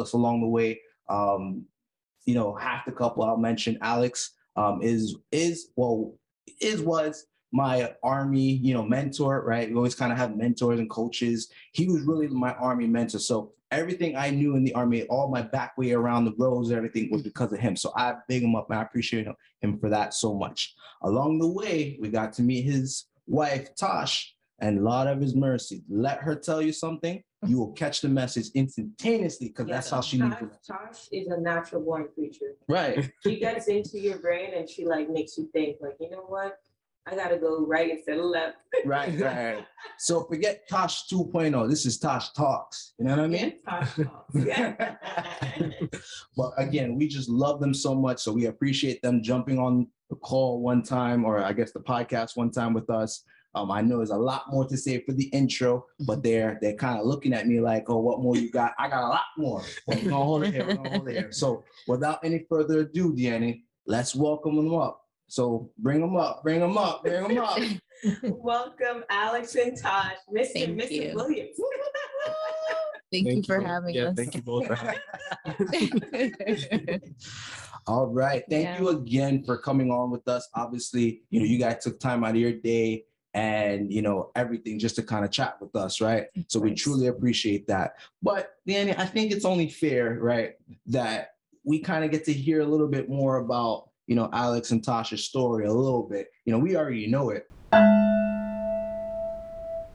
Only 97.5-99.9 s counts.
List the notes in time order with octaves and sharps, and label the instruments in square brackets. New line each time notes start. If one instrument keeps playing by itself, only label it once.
[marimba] G#3 [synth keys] E5 [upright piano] A5 F6 F#6